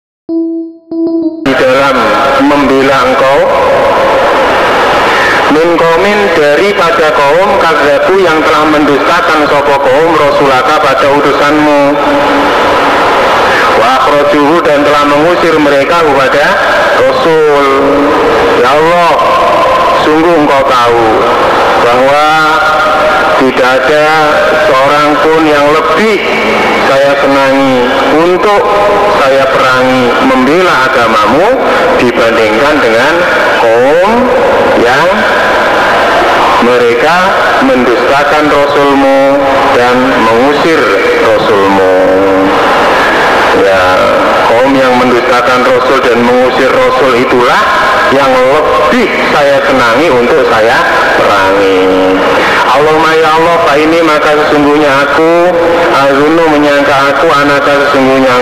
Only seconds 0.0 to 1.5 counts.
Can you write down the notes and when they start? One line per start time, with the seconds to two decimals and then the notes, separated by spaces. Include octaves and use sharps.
0.29 E4
0.92 E4
1.07 E4
1.22 D#4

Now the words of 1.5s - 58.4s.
di dalam membela engkau min komin daripada kaum kazabu yang telah mendustakan sopo kaum rasulaka pada utusanmu wa akhrajuhu dan telah mengusir mereka kepada rasul. Ya Allah sungguh engkau tahu bahwa tidak ada seorang pun yang lebih saya senangi untuk saya perangi membela agamamu dibandingkan dengan kaum yang mereka mendustakan Rasulmu dan mengusir Rasulmu ya kaum yang mendustakan Rasul dan mengusir Rasul itulah yang lebih saya senangi untuk saya perangi. Allahumma ya Allah Pak ini maka sesungguhnya aku Azunu menyangka aku anaka sesungguhnya